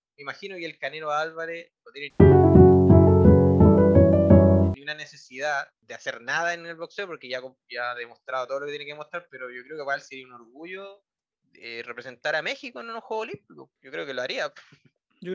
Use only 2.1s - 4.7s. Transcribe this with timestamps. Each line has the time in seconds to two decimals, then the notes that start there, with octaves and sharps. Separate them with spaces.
2.20 F#2 C#3 F#3 G4
2.31 F#4
2.43 E4
2.55 F#2 C#3 F#3 F#4
2.90 F#2 C#3 F#3 E4
3.07 A4
3.25 F#2 C#3 F#3 B4
3.60 F#2 E3 G3 A4
3.78 B4
3.95 F#2 E3 G3 C#5
4.13 D5
4.30 F#2 E3 G3 C#5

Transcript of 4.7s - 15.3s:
ni una necesidad de hacer nada en el boxeo, porque ya, ya ha demostrado todo lo que tiene que demostrar, pero yo creo que para él sería un orgullo eh, representar a México en unos Juegos Olímpicos. Yo creo que lo haría. Yo